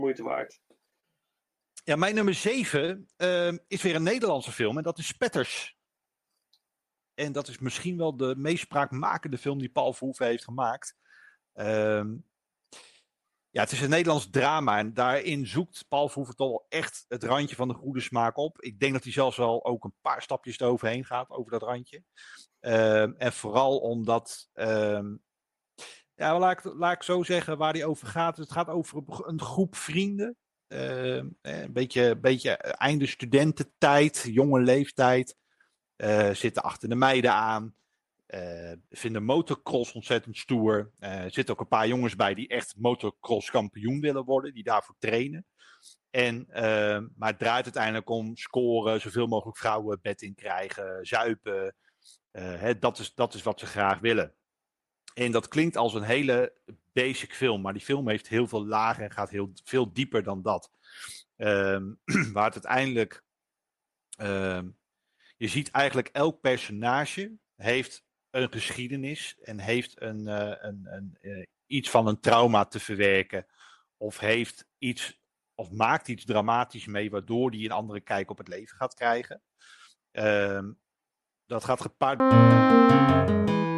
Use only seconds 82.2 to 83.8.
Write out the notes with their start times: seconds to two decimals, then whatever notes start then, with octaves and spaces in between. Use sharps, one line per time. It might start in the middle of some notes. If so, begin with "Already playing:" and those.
Already playing: C4
82.31 A#2
82.50 D#4
82.70 A#3
82.89 C#3
83.09 F#2
83.28 G#3
83.47 E3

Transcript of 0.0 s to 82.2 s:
moeite waard. Ja, mijn nummer 7 uh, is weer een Nederlandse film. En dat is Spetters. En dat is misschien wel de meest spraakmakende film die Paul Verhoeven heeft gemaakt. Um, ja, het is een Nederlands drama en daarin zoekt Paul Verhoeven toch wel echt het randje van de goede smaak op. Ik denk dat hij zelfs wel ook een paar stapjes eroverheen gaat, over dat randje. Um, en vooral omdat, um, ja, laat ik, laat ik zo zeggen waar hij over gaat. Het gaat over een groep vrienden. een beetje, beetje einde studententijd, jonge leeftijd. Uh, zitten achter de meiden aan. Uh, vinden motocross ontzettend stoer. Er uh, zitten ook een paar jongens bij die echt motocross kampioen willen worden. Die daarvoor trainen. En, maar het draait uiteindelijk om scoren. Zoveel mogelijk vrouwen bed in krijgen. Zuipen. Hè, dat, is, dat is wat ze graag willen. En dat klinkt als een hele basic film. Maar die film heeft heel veel lagen en gaat heel veel dieper dan dat. Ehm, waar het uiteindelijk. ehm, je ziet eigenlijk elk personage heeft een geschiedenis en heeft een, eh, een, een, eh, iets van een trauma te verwerken. Of heeft iets, of maakt iets dramatisch mee, waardoor die een andere kijk op het leven gaat krijgen. Ehm, dat gaat gepaard